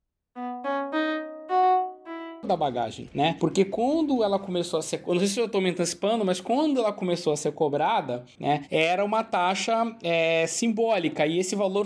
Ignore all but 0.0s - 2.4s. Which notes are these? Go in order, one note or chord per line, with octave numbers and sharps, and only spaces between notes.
B3
C#4
D#4
F#4
E4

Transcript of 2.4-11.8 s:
da bagagem, né? Porque quando ela começou a ser, eu não sei se eu tô me antecipando, mas quando ela começou a ser cobrada, né, era uma taxa é, simbólica e esse valor